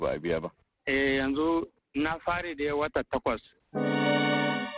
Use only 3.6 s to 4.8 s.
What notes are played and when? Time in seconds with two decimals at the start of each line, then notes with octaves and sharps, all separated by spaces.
3.75 D3 G#3 B3 C4 D5 F#5 A#5 C#6